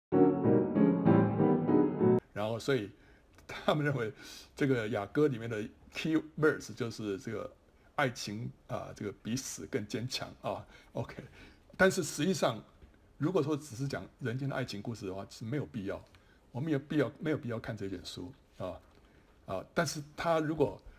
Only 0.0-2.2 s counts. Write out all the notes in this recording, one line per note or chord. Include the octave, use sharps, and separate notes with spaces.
D3 F#3 A#3 C#4 F#4
B2 G3 A#3 D#4
D3 F3 G#3 C#4
A2 E3 G3 C4 F4
D#3 G3 B3
D3 F#3 B3 D#4 G#4
B2 F#3 A3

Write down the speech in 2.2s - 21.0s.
然后所以他们认为这个雅歌里面的 key verse 就是这个 爱情啊，这个比死更坚强啊。OK，但是实际上如果说只是讲人间的爱情故事的话，是没有必要，我们也必要没有必要看这本书啊啊。但是他如果